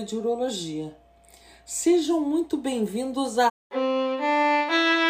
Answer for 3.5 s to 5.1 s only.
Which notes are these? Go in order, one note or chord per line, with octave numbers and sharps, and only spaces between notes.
C4
D4
E4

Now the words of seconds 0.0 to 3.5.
de Urologia. Sejam muito bem-vindos à